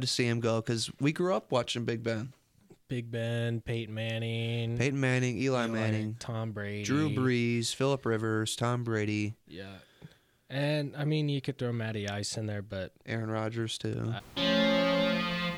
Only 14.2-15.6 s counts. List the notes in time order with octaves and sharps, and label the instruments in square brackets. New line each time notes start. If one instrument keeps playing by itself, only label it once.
[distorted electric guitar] F3 [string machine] A3 [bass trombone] C#4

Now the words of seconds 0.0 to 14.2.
to see him go because we grew up watching Big Ben. Big Ben, Peyton Manning, Peyton Manning, Eli, Eli, Manning, Tom Brady, Drew Brees, Philip Rivers, Tom Brady, Yeah, and I mean you could throw Matty Ice in there, but Aaron Rodgers too.